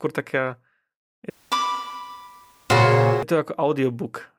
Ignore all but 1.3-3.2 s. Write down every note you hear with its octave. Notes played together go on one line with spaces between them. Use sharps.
B5 D6
A#2 C#3 F#4 C5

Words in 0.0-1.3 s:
skôr taká, je